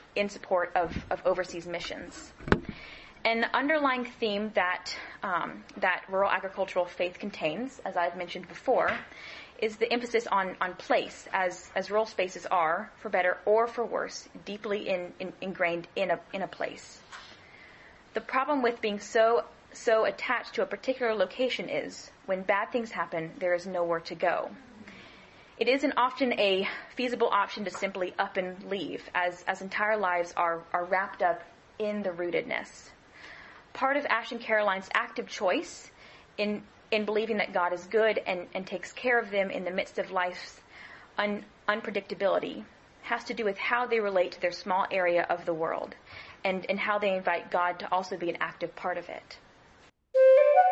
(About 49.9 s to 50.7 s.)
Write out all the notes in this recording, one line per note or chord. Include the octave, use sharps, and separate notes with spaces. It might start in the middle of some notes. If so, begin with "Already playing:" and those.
C5
D5
F#5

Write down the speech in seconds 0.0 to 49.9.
in support of, of overseas missions. An underlying theme that um, that rural agricultural faith contains, as I've mentioned before, is the emphasis on, on place, as as rural spaces are, for better or for worse, deeply in, in, ingrained in a in a place. The problem with being so so attached to a particular location is when bad things happen, there is nowhere to go. It isn't often a feasible option to simply up and leave, as, as entire lives are, are wrapped up in the rootedness. Part of Ash and Caroline's active choice in, in believing that God is good and, and takes care of them in the midst of life's un, unpredictability has to do with how they relate to their small area of the world and, and how they invite God to also be an active part of it.